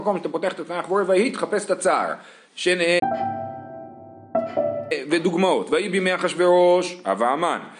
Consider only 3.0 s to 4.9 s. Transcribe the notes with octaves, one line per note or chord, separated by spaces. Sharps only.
G5
E5
G5
E5
D5